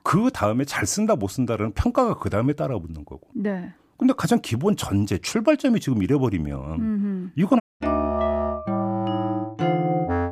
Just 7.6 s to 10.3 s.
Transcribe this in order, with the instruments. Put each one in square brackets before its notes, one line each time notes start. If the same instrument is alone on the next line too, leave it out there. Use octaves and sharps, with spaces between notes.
[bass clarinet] D2 [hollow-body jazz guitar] D4 D#4 [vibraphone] D#5 D6
[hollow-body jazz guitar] E5
[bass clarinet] A2 [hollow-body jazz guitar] G3
[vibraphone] D#4
[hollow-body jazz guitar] D3 E3 F4 [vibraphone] D#4 C5 F#5
[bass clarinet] F2